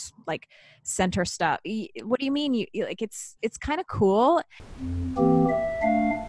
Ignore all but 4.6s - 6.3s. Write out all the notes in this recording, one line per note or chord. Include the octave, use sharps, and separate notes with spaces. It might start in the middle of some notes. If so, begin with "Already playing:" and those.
F2
E3 A#3 C4 G4
E5
A3 D4 F5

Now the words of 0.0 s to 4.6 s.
like sent her stuff what do you mean you like it's it's kind of cool